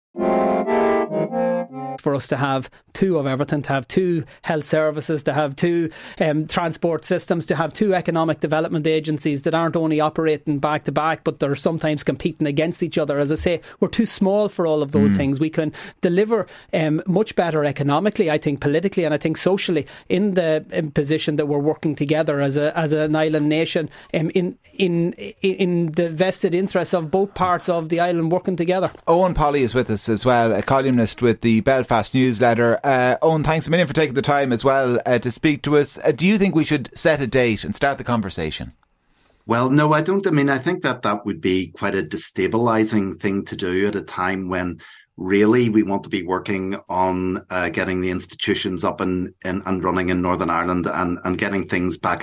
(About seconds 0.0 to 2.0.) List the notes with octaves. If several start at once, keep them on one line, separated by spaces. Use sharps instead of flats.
F#3 G#3 A3 C4 F4
G#3 A#3 E4 G4 A4 E5
D#3 E3 F#3 G#3 D#4
F3 A#3 C4
C#3 C4